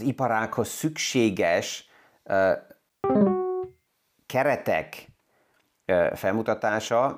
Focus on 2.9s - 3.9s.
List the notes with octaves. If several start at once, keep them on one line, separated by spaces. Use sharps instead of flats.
G4
C4
G#3
G3
F#4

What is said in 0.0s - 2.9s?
iparákhoz szükséges a,